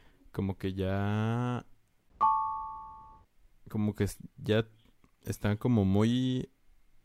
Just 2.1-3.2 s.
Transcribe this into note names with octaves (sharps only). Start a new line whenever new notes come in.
A5 C#6 D6